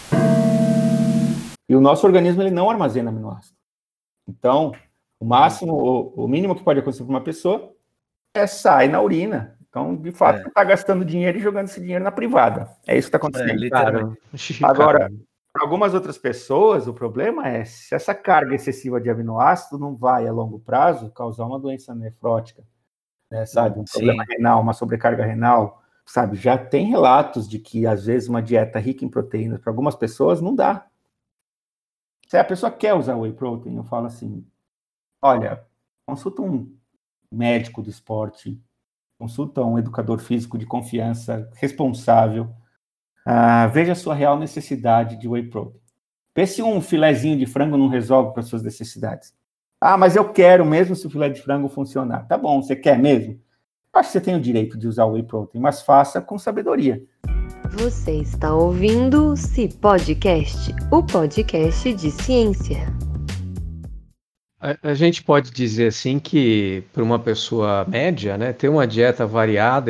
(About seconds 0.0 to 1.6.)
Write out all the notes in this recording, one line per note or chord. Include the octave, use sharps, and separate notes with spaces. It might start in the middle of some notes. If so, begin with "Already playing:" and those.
D3 F#3 A3 A#3 D#4 E4